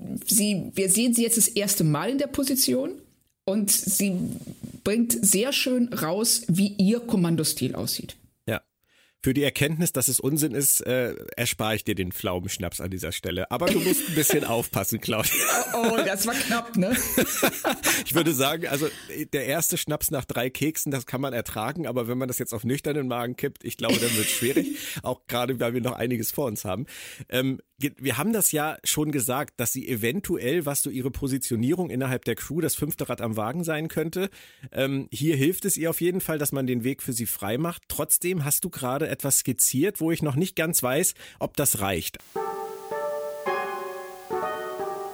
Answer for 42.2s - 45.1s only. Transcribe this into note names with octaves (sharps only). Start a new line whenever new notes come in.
G4 A4
A4 D5
F#4 G4 C#5 G#5 C6
F#4 A4
D#5
G4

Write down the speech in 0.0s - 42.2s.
sie, wir sehen sie jetzt das erste Mal in der Position und sie bringt sehr schön raus, wie ihr Kommandostil aussieht. Ja. Für die Erkenntnis, dass es Unsinn ist, äh, erspare ich dir den Pflaumenschnaps an dieser Stelle. Aber du musst ein bisschen aufpassen, Claudia. Oh, oh, das war knapp, ne? ich würde sagen, also der erste Schnaps nach drei Keksen, das kann man ertragen, aber wenn man das jetzt auf nüchternen Magen kippt, ich glaube, dann wird es schwierig. Auch gerade, weil wir noch einiges vor uns haben. Ähm, wir haben das ja schon gesagt, dass sie eventuell, was so ihre Positionierung innerhalb der Crew, das fünfte Rad am Wagen sein könnte. Ähm, hier hilft es ihr auf jeden Fall, dass man den Weg für sie frei macht. Trotzdem hast du gerade etwas skizziert, wo ich noch nicht ganz weiß, ob das reicht.